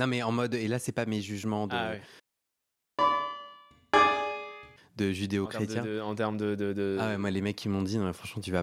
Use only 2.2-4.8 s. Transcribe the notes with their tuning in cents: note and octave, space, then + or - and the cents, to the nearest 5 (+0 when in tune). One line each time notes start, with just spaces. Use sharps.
D5 -30 B5 +25
G#4 +0 D5 +0 G#5 +0